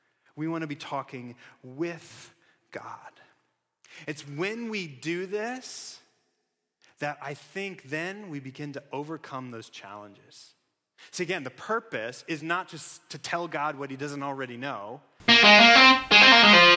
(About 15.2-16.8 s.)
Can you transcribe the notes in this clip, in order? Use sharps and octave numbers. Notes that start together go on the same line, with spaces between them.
A#3
G#3
A#3
C4
G#3
C4
A#3
G#3
F3